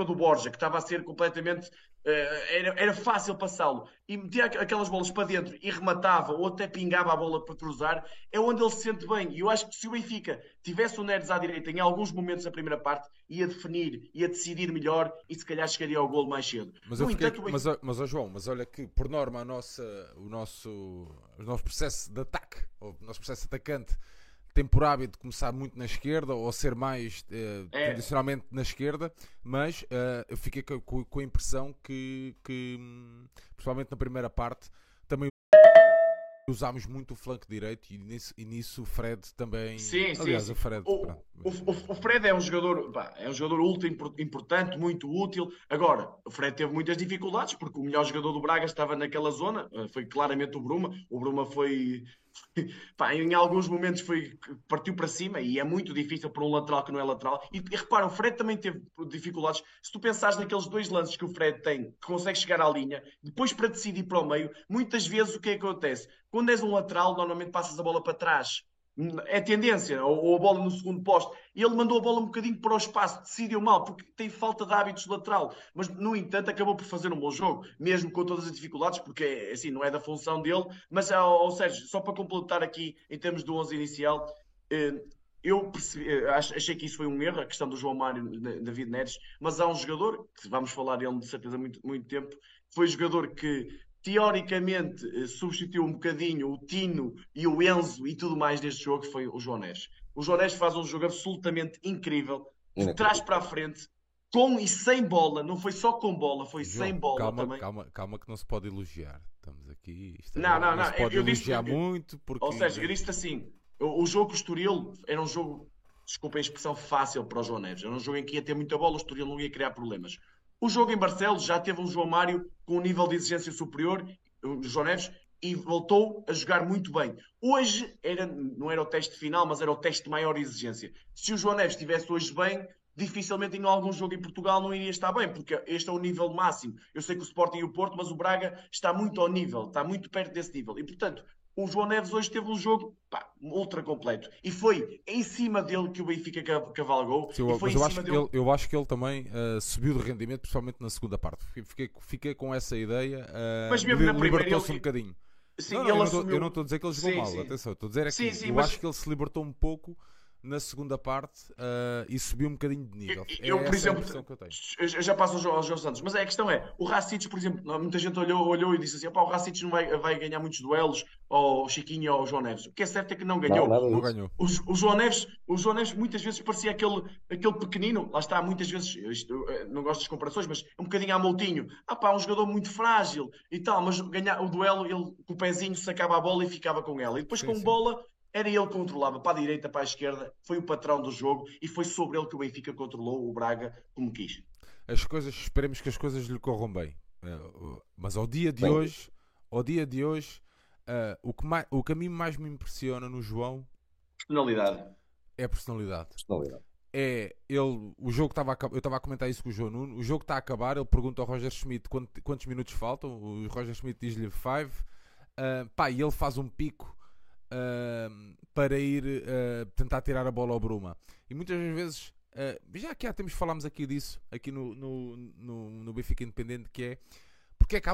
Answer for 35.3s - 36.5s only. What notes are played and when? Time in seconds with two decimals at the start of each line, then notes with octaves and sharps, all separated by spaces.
35.53 D#5
35.64 E5
35.75 E5